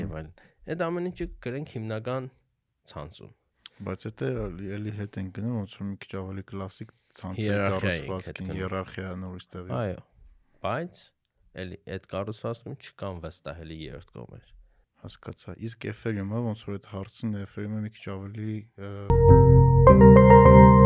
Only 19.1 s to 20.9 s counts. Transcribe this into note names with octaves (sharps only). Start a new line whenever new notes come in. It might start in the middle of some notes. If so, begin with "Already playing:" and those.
Already playing: G1 F2 C3 A#4 A#5
G1 F2 C3
D2 C3 G3 C5 C6
A#4 A#5
C5 C6
A#4 A#5
D2 C3 G3 C5 C6